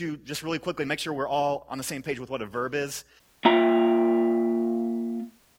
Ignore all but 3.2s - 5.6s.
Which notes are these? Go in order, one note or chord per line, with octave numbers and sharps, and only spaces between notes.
A#3 F4 E5 G5 A#5